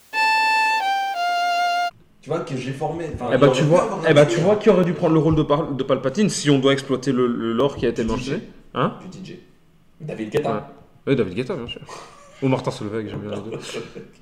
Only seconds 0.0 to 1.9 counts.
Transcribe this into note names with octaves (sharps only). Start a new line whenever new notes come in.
A5
G5
F5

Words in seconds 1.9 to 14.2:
Tu vois, que j'ai formé. Enfin, Eh bah, tu vois, eh bah, tu vois qui aurait dû prendre le rôle de, de Palpatine si on doit exploiter le, le lore qui a été DJ. Hein? Du DJ. David Guetta. Ouais. Oui, David Guetta, bien sûr. Ou Martin Solveig, j'aime bien les deux.